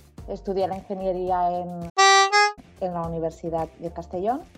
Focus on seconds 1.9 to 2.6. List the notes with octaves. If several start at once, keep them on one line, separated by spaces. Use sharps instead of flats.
G4
G#4